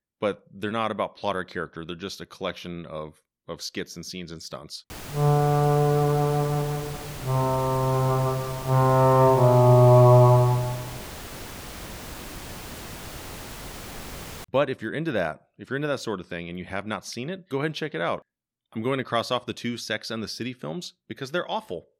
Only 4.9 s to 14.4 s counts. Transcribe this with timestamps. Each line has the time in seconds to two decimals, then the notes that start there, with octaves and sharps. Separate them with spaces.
5.07 D3
7.20 C3
8.63 C3
9.34 B2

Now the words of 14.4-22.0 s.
But if you're into that, if you're into that sort of thing and you have not seen it, go ahead and check it out. I'm going to cross off the two Sex and the City films because they're awful.